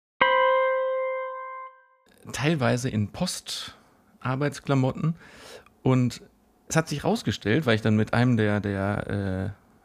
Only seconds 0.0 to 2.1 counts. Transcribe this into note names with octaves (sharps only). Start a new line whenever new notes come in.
C5 B5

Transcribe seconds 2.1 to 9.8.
teilweise in Postarbeitsklamotten. Und es hat sich rausgestellt, weil ich dann mit einem der, der